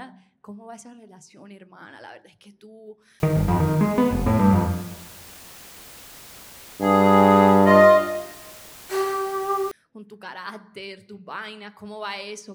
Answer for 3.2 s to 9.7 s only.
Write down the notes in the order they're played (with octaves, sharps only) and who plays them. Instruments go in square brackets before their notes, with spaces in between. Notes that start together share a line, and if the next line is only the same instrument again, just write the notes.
[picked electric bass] D#3
G1
F2
D#3
G#3
B3
F1
A2
G2
F2
[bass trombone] G2 [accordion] G#4
[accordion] F4 D#5
[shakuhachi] G4